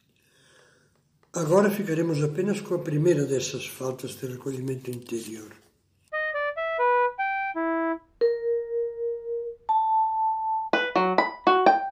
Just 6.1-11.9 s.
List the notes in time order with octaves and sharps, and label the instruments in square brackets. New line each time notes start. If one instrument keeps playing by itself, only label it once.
[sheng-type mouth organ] D#5
D5
E5
B4
G5
E4
[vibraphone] A#4
A5
[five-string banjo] B4
F#3
B5
F#4
G5